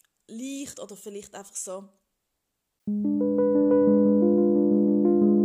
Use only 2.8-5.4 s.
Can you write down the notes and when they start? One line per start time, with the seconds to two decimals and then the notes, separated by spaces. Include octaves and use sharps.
2.87 G#3
3.05 D4
3.21 B4
3.38 B4
3.55 D4
3.71 B4
3.88 G#3
4.05 G#3
4.22 F4
4.37 F4
4.55 D4
4.71 G#3
4.88 D4
5.05 F4
5.21 G#3